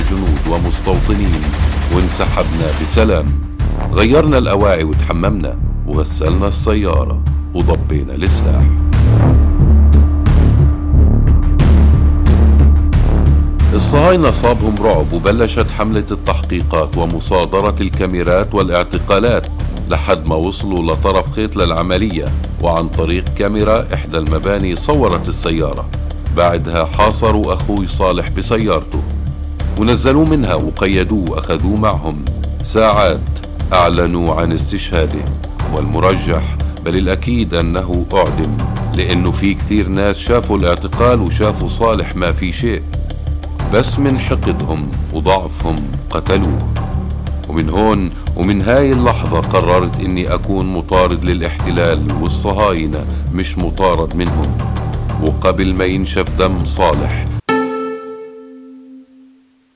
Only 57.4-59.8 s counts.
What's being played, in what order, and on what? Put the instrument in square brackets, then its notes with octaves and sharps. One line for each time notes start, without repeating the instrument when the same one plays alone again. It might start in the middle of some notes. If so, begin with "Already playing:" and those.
[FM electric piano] C4 [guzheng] A4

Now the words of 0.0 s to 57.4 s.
جنود ومستوطنين. وانسحبنا بسلام. غيرنا الأواعي وتحممنا وغسلنا السيارة وضبينا السلاح. الصهاينة صابهم رعب وبلشت حملة التحقيقات ومصادرة الكاميرات والاعتقالات لحد ما وصلوا لطرف خيط للعملية وعن طريق كاميرا إحدى المباني صورت السيارة. بعدها حاصروا أخوي صالح بسيارته. ونزلوه منها وقيدوه وأخذوه معهم. ساعات أعلنوا عن استشهاده والمرجح بل الأكيد أنه أعدم لأنه في كثير ناس شافوا الاعتقال وشافوا صالح ما في شيء. بس من حقدهم وضعفهم قتلوه. ومن هون ومن هاي اللحظة قررت إني أكون مطارد للاحتلال والصهاينة مش مطارد منهم. وقبل ما ينشف دم صالح